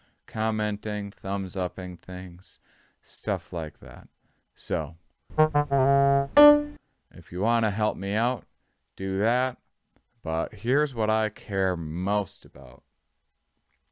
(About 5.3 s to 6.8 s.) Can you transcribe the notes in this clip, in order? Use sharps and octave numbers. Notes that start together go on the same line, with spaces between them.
D#3
D3
C#3
C3
C#3
D4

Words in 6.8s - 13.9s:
if you want to help me out, do that. But here's what I care most about.